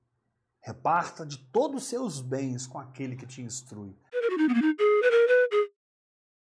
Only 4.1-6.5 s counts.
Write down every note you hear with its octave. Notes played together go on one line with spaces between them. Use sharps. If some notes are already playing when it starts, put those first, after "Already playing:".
B4
A#4
F#4
D#4
B3
A#3
D#4
G#4
B4
A#4
B4
G#4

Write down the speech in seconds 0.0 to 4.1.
reparta de todos os seus bens com aquele que te instrui.